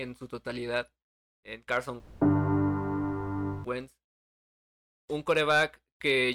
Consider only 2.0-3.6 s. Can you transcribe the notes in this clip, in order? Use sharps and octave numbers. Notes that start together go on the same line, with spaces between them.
G2 D3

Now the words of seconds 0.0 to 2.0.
en su totalidad en Carson